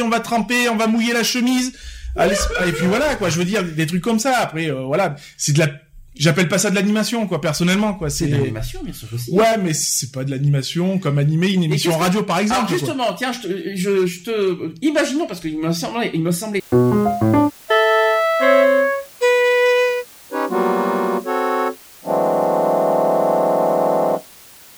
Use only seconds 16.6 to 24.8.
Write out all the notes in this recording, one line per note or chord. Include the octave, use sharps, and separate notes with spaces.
B2
G#3
F5
A2
D4
A4 E5
C4 C#5
B4
C#4 D#4 G4 B4 C#5
F#3 G3 A#3 B3 F4 F#4
C4 F#4 A4 C#5
E3 F#3 G#3 A3 C4 D4